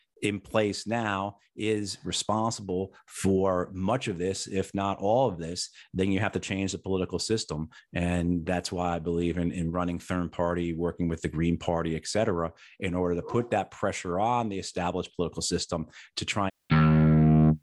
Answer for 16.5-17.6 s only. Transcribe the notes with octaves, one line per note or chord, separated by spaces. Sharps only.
D#2